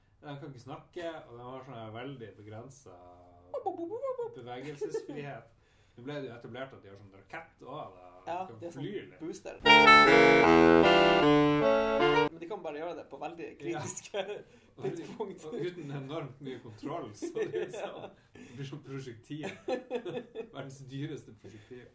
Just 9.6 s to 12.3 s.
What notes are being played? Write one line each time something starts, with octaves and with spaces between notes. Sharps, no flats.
D2 A#4
A4
C#3 E3 A#3
E2
E3 G3 D4 F4
D3
A3 C#4
D3 F4
A#4